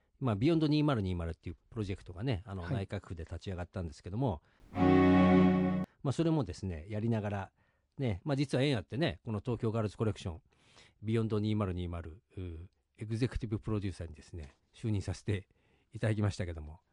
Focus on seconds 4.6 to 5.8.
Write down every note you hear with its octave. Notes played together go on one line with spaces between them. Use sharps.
F#2 D#3 F#3 C#4 F#4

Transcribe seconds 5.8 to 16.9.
まあそれもですね、やりながら、ね、まあ実は縁あってね、この東京ガールズコレクション、ビヨンド2020、うー エグゼクティブプロデューサーにですね、就任させていただきましたけども。